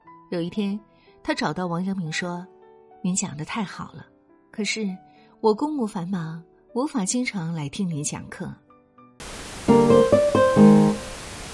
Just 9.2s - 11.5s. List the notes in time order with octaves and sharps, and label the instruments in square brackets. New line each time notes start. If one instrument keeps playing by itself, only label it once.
[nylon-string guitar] D3 G3 A#3 A#4
C5
D5
C5
D#3 G#3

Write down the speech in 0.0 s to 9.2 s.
有一天，他找到王阳明说：“您讲的太好了，可是我公务繁忙，无法经常来听您讲课。”